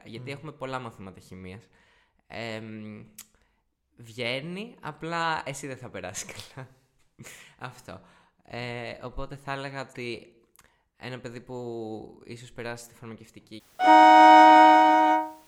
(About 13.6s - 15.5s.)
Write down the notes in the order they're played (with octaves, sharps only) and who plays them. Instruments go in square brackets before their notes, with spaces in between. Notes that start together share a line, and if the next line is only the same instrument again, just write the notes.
[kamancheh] D#4 F#5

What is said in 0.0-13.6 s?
Γιατί έχουμε πολλά μαθήματα χημίας. Ε, βγαίνει, απλά εσύ δεν θα περάσεις καλά. Αυτό. Ε, οπότε θα έλεγα ότι ένα παιδί που ίσως περάσει στη φαρμακευτική